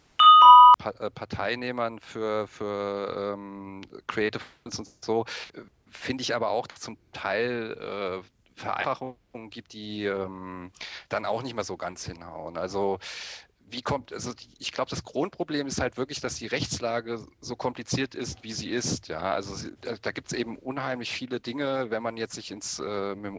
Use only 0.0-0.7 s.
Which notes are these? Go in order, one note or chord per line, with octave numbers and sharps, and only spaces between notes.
D#6 F#7
B5 F#7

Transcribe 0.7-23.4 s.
pa äh, Parteinehmern für, für ähm, Creative und so, finde ich aber auch zum Teil äh, Vereinfachungen gibt, die ähm, dann auch nicht mehr so ganz hinhauen. Also wie kommt, also ich glaube, das Grundproblem ist halt wirklich, dass die Rechtslage so kompliziert ist, wie sie ist. Ja, also da gibt es eben unheimlich viele Dinge, wenn man jetzt sich ins äh, mit dem